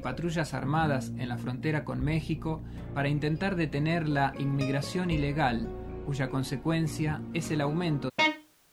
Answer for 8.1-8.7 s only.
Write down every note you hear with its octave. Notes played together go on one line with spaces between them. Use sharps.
D#4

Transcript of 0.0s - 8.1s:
patrullas armadas en la frontera con México para intentar detener la inmigración ilegal, cuya consecuencia es el aumento